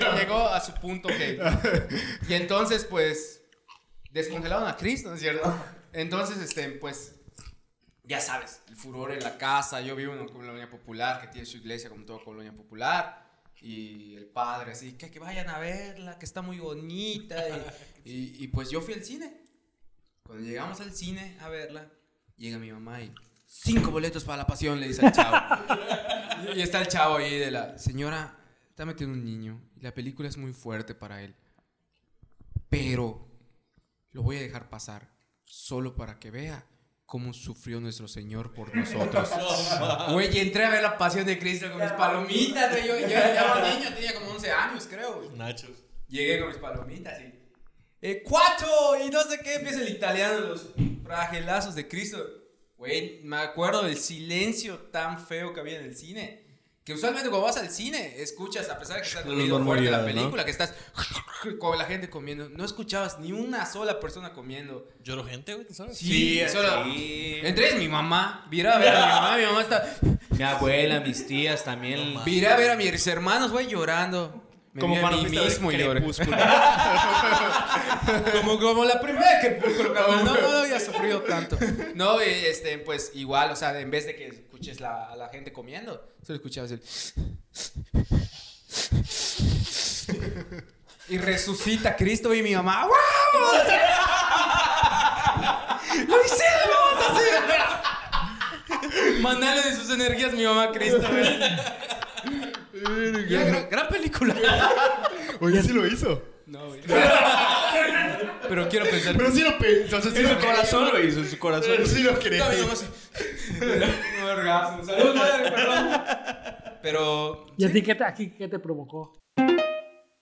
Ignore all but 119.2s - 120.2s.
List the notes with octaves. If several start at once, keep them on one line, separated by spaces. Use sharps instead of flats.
C4
F4
D#5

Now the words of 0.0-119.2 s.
que llegó a su punto. Y entonces, pues, descongelaron a Cristo, ¿no es cierto? Entonces, este, pues, ya sabes, el furor en la casa. Yo vivo en una colonia popular que tiene su iglesia como toda colonia popular. Y el padre, así, que, que vayan a verla, que está muy bonita. Y, y- y, pues yo fui al cine. Cuando llegamos al cine a verla, llega mi mamá y cinco boletos para la pasión, le dice al chavo. y está el chavo ahí de la señora, está metiendo un niño y la película es muy fuerte para él. Pero lo voy a dejar pasar solo para que vea cómo sufrió nuestro Señor por nosotros. Güey, y entré a ver la pasión de Cristo con mis palomitas, güey. Yo, yo ya era un niño, tenía como 11 años, creo. Nachos. Llegué con mis palomitas y. ¡Eh, cuatro! Y no sé qué, empieza el italiano, los fragelazos de Cristo. Güey, me acuerdo del silencio tan feo que había en el cine. Que usualmente cuando vas al cine, escuchas, a pesar de que está el Los ruido fuerte la murmullos, ¿no? película, que estás con la gente comiendo, no escuchabas ni una sola persona comiendo. Lloro gente, güey, ¿tú sabes? Sí, solo. sí. Entre ellas mi mamá. Viré a ver a mi mamá, mi mamá está. Mi abuela, mis tías también. No, Viré a ver a mis hermanos, güey, llorando. Me Como cuando mí fuiste ver mismo y lloré. Crepúsculo. como, como la primera que no, no había sufrido tanto. No, y, este, pues igual, o sea, en vez de que escuches la, a la gente comiendo, solo escuchabas el. Y resucita Cristo y mi mamá. ¡Wow! ¡Lo hicieron! ¡Lo vamos a hacer! Mandarle de sus energías mi mamá Cristo. Ya, gran, gran película. Oye, sí lo hizo. No, güey. Pero quiero pensar. Pero sí lo pensó. O sea, sí En lo su corazón lo hizo, en su corazón. Pero sí lo cree. No, orgasmo. Salud, madre, perdón. Pero. ¿Y a ti qué te, aquí, qué te provocó?